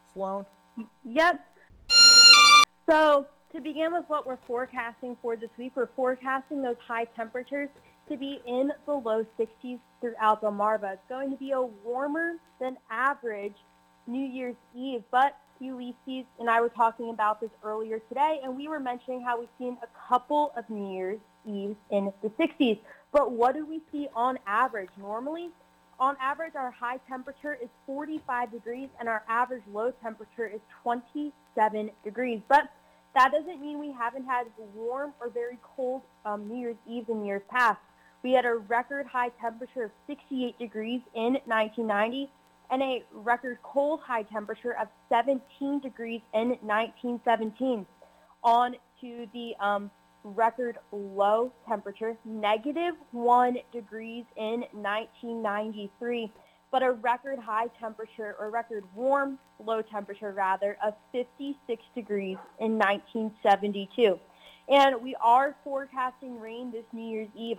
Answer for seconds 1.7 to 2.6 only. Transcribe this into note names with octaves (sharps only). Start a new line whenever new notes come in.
F6
D6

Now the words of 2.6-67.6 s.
So, to begin with what we're forecasting for this week, we're forecasting those high temperatures to be in the low 60s throughout Delmarva. It's going to be a warmer than average New Year's Eve, but Ulysses and I were talking about this earlier today, and we were mentioning how we've seen a couple of New Year's Eve in the 60s. But what do we see on average? Normally, on average, our high temperature is 45 degrees, and our average low temperature is 27 degrees. But that doesn't mean we haven't had warm or very cold um, New Year's Eve in years past. We had a record high temperature of 68 degrees in 1990 and a record cold high temperature of 17 degrees in 1917. On to the um, record low temperature, negative 1 degrees in 1993, but a record high temperature, or record warm low temperature rather, of 56 degrees in 1972. And we are forecasting rain this New Year's Eve.